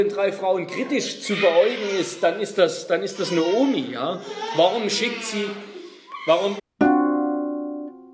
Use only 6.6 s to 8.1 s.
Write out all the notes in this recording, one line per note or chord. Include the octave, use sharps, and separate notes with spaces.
C4 D4 F4 F#4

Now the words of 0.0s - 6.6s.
den drei Frauen kritisch zu beäugen ist, dann ist das, dann ist das Naomi. Ja? Warum, schickt sie, warum